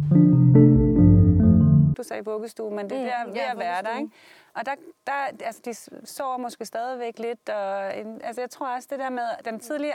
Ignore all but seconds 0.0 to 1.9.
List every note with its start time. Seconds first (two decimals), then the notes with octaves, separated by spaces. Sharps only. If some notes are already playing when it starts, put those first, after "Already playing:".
Already playing: D3
0.11 F3 D4
0.33 C3
0.54 A3 D4 A4
0.75 A1
0.96 G2 F3 D4
1.18 F2
1.40 F3 A3
1.61 D3